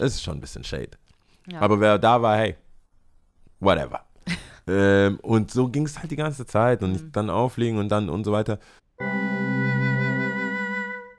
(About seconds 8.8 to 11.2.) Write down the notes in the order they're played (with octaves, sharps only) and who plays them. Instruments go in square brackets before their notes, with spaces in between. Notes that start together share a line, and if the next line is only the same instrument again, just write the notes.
[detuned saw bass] C3 [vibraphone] G3 G#3 [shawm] B4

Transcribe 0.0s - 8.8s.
es ist schon ein bisschen Shade. Ja. Aber wer da war, hey, whatever. ähm, und so ging es halt die ganze Zeit und Mhm. ich dann auflegen und dann und so weiter.